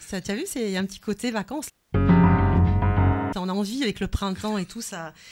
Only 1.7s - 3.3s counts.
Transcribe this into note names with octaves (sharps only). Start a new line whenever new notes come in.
F#1 C#3
C3 F3
F#1 G#2
F#1
F2
F#1
F#1 G#2
F#1 F#2